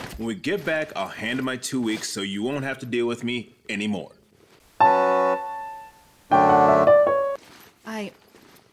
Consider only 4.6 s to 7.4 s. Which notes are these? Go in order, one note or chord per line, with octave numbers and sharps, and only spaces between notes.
F#3 C#4 F#4 B4 A5
F#2 D3 A3 D4 G5
F#5
E5
D5
C#5